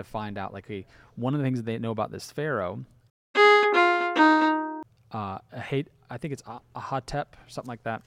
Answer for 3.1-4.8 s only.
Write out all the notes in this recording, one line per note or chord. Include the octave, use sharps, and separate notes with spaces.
G#4
F4
D#4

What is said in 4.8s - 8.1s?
Uh, hate, I think it's Ah- Ahotep, something like that.